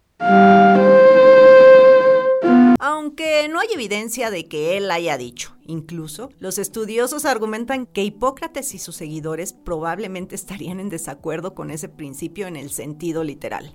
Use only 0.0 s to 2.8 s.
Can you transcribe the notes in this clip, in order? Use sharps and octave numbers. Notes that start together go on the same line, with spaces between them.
G3 F5
C5
B3 F4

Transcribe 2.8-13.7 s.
aunque no hay evidencia de que él haya dicho. Incluso, los estudiosos argumentan que Hipócrates y sus seguidores probablemente estarían en desacuerdo con ese principio en el sentido literal.